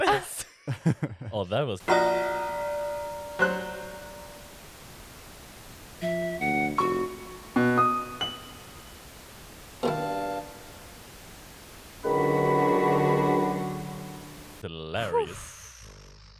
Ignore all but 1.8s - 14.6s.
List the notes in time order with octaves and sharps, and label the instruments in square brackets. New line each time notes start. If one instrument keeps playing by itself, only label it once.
[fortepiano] A#1 F#4 D#5 [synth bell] D5 A#5 F6
[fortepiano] F#3 C5 F#6
[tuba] F3 [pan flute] E5
[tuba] D2 [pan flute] F#5
[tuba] F1 [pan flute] F#4 [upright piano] C#6
[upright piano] B2
D#6
F#7
[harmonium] G2 F5 A5 [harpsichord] B2 D#3 E4
[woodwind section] C#2 D#3 B5 [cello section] D3 F#3 F#4